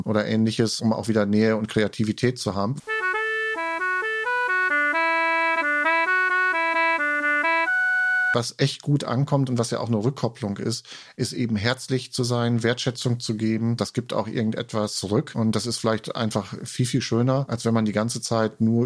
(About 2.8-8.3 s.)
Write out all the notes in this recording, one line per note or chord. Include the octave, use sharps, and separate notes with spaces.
A4
F#4
A4
E4
F#4
A4
B4
F#4
D4
E4
E4
D4
E4
F#4
F#4
E4
E4
D4
D4
E4
F#5